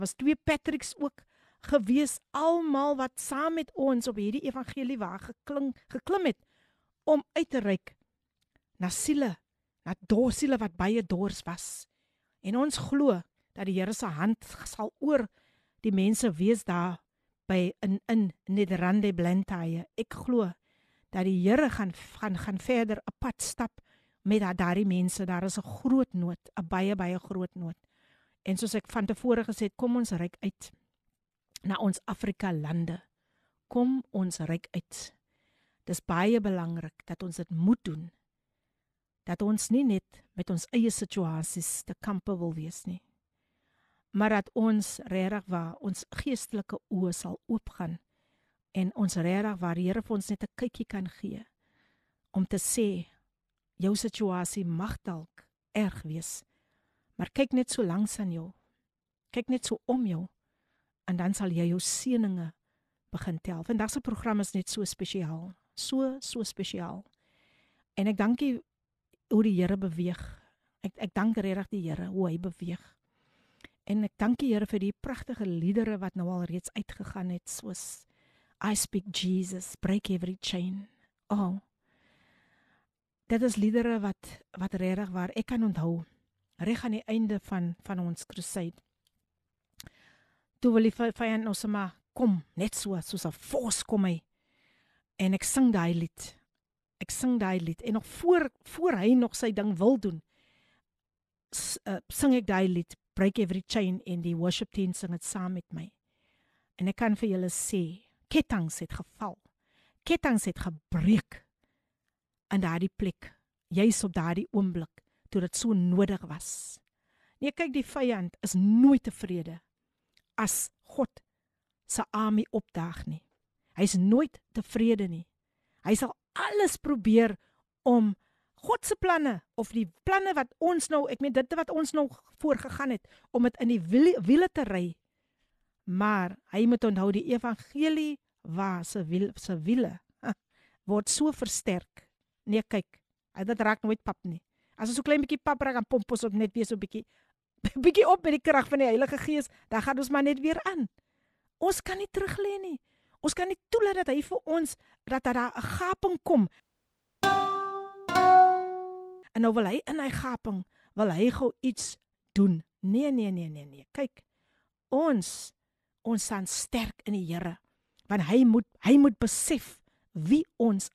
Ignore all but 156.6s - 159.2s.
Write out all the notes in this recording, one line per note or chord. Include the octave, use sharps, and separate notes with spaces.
G4
F4
F#4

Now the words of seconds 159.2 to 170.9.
en nou wil hy in hy gaping wil hy gou iets doen. Nee, nee, nee, nee, nee. Kyk. Ons ons staan sterk in die Here want hy moet hy moet besef wie ons